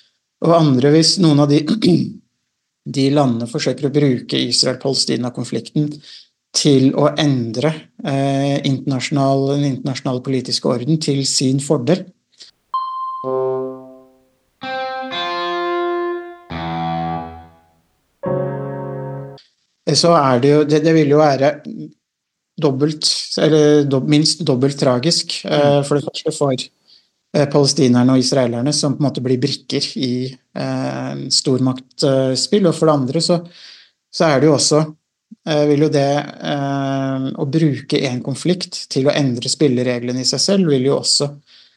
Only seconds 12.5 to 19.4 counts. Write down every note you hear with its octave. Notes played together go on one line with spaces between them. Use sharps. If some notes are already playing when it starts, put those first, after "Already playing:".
C6
C3
C4
F4 C5
E2
C#2 F#3 C5 C#5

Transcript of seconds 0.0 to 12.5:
og andre Hvis noen av de, de landene forsøker å bruke Israel-Palestina-konflikten til å endre eh, internasjonal, den internasjonale politiske orden til sin fordel,